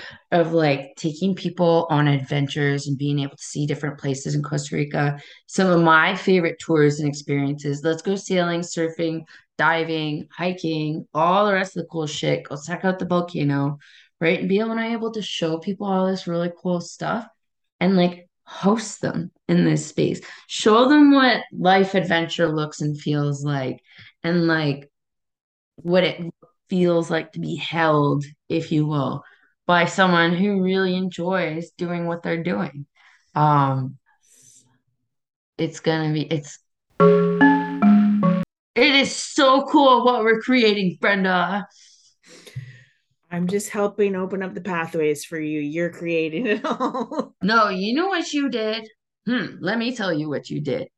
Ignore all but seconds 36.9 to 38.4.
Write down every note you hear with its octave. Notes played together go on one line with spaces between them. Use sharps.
F3 G#4
C#4
G#3
F3